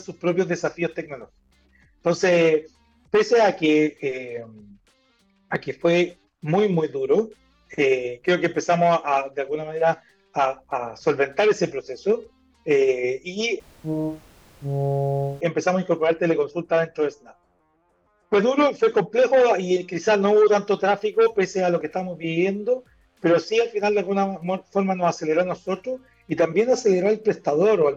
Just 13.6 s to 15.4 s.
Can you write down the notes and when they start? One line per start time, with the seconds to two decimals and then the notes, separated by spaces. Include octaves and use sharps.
13.85 D#3
14.63 C#3